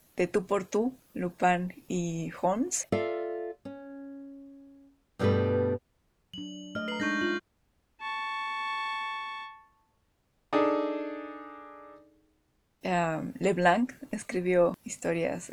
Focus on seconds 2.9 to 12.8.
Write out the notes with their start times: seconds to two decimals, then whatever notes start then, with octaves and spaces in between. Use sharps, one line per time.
2.92 F4 A4 D5 E5 F5
3.65 C#4
5.19 G2 B2 G3 A3 A4 B4
6.34 F#3 D4 F#7
6.75 A3 D#5 F6
6.88 B4 A#5 C7 F#7
7.00 G#3 A3 D4 D#4 C#6 G6 A#6
7.21 C#4 F4 F#7
8.01 A5 C#6
10.53 D4 D#4 G#4 A4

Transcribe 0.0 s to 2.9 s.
de tú por tú, Lupin y Holmes.